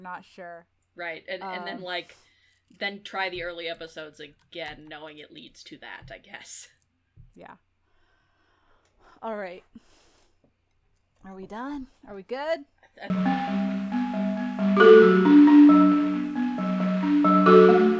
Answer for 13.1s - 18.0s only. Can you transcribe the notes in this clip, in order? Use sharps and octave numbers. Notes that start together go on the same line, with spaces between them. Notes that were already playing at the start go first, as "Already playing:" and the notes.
Already playing: F#3
C4
G3
G3
B3
G3
B3
G3
G4
A3 F#4 A4
F#3
D4
D4
F#3
F#3
B3
B3
F#3
F#3
D4
F#3
F#3 F#4 A4
A3